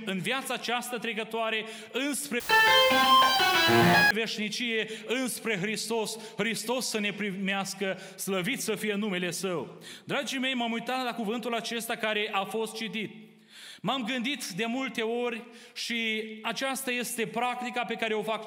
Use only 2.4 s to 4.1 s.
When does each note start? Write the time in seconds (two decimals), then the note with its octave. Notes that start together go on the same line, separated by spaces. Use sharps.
2.50 A4
2.68 C5
2.91 C4
3.05 C6
3.23 G5
3.40 F#4
3.55 E4
3.68 A#2
3.82 F2
3.94 G#5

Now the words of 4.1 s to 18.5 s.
veșnicie, înspre Hristos, Hristos să ne primească, slăvit să fie numele numele Său. Dragii mei, m-am uitat la cuvântul acesta care a fost citit. M-am gândit de multe ori și aceasta este practica pe care o fac